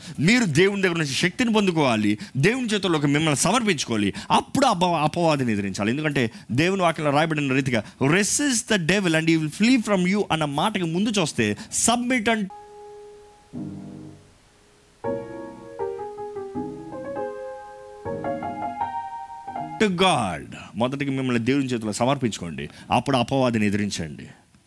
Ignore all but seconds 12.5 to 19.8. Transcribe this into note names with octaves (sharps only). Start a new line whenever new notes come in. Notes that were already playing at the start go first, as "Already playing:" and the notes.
Already playing: G#4
G1 G2 D#3
C2 A#2 A#4 C#5
G4 A#4
G#4
G#4
G4
C2 C3 D#3 G#4
C5
C#5
G#4 C5
A#1 G#2 D#3 A#4 C#5
C#5 F5
F5 G#5
F5 G#5
G5 A#5
G5
D#3 F5 G#5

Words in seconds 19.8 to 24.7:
టు గాడ్ మొదటికి మిమ్మల్ని దేవుని చేతుల్లో సమర్పించుకోండి. అప్పుడు అపవాదిని ఎదిరించండి.